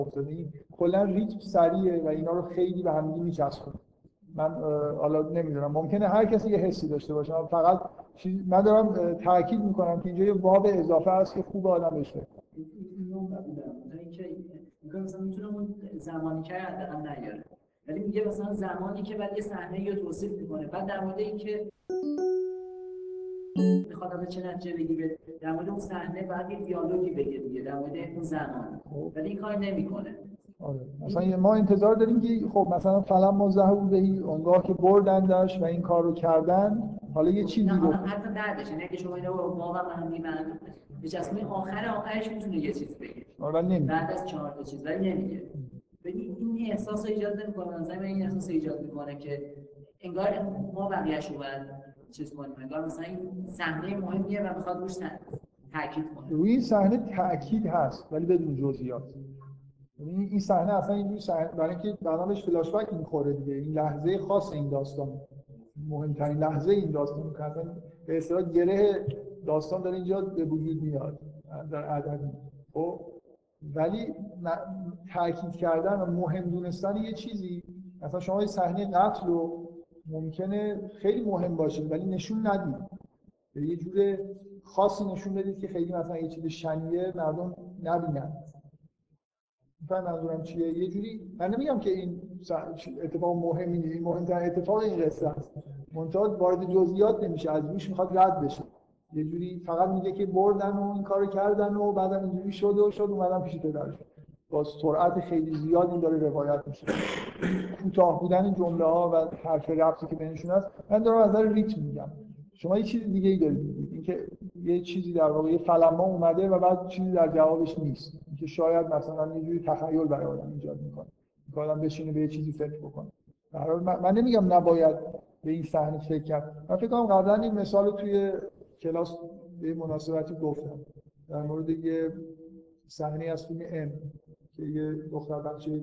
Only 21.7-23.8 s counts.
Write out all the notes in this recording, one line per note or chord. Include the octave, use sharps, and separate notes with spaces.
F#4
D4
F#4
F#3 C#4 A4